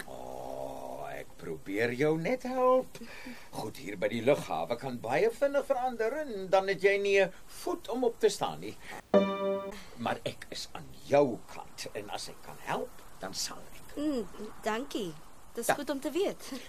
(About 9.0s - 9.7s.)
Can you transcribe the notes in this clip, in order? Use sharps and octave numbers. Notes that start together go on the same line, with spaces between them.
G3 D5